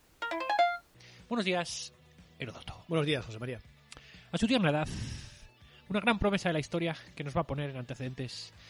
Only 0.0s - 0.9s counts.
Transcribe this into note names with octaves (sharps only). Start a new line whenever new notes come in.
A#4
E4
C5
G#5
F5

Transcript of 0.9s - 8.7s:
Buenos días, Heródoto. Buenos días, José María. A su tierna edad, una gran promesa de la historia que nos va a poner en antecedentes